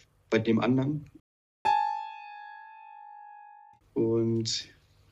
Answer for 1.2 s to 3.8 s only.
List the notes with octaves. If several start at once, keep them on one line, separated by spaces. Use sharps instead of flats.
G#5 A5